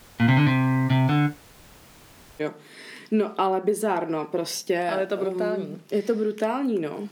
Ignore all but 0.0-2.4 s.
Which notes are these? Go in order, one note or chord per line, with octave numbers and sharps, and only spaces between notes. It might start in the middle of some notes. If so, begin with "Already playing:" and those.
A#2
C3
D3
C3
C3
D3